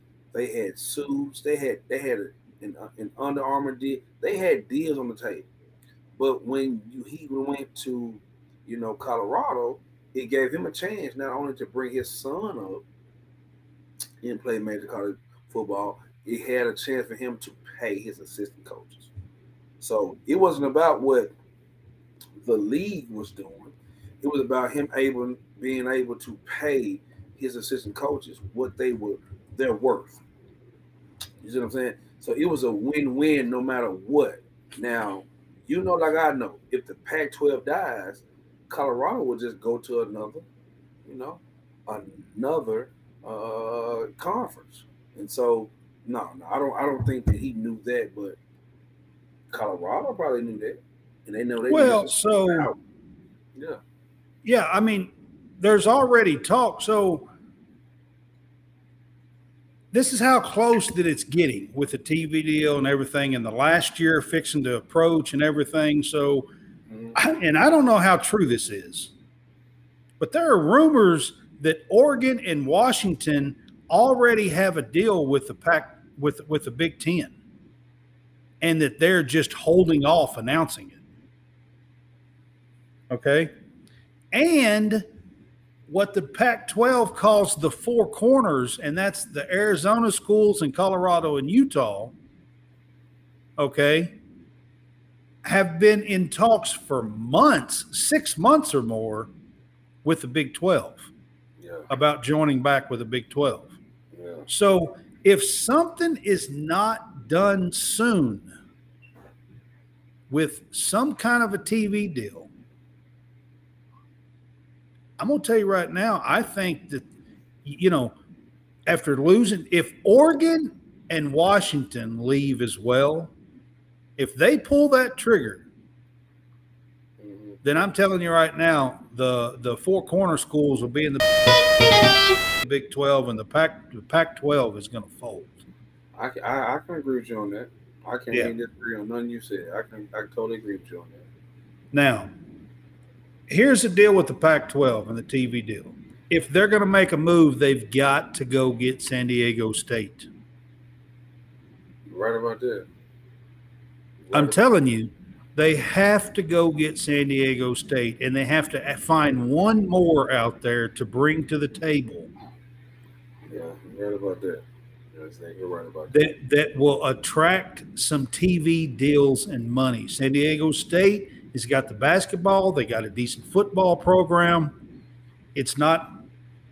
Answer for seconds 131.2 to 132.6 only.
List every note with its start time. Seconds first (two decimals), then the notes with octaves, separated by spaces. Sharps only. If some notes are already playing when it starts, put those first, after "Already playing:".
Already playing: D#5
131.47 B4
131.81 A#4 D#5
131.92 G#4
131.98 D#5
132.04 G4
132.10 G5
132.15 E5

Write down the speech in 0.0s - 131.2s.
They had suits. They had they had an, an Under Armour deal. They had deals on the table. But when you, he went to, you know, Colorado, it gave him a chance not only to bring his son up and play major college football, he had a chance for him to pay his assistant coaches. So it wasn't about what the league was doing. It was about him able being able to pay his assistant coaches what they were their worth. You see what I'm saying? So it was a win-win no matter what. Now, you know, like I know, if the Pac-12 dies, Colorado would just go to another, you know, another uh conference. And so no, no, I don't I don't think that he knew that, but Colorado probably knew that. And they know they well so yeah. Yeah, I mean, there's already talk. So this is how close that it's getting with the TV deal and everything, and the last year fixing to approach and everything. So. And I don't know how true this is, but there are rumors that Oregon and Washington already have a deal with the pack with with the Big Ten, and that they're just holding off announcing it. Okay, and what the Pac 12 calls the four corners, and that's the Arizona schools and Colorado and Utah, okay, have been in talks for months, six months or more, with the Big 12 yeah. about joining back with the Big 12. Yeah. So if something is not done soon with some kind of a TV deal, I'm going to tell you right now, I think that, you know, after losing, if Oregon and Washington leave as well, if they pull that trigger, mm-hmm. then I'm telling you right now, the the four corner schools will be in the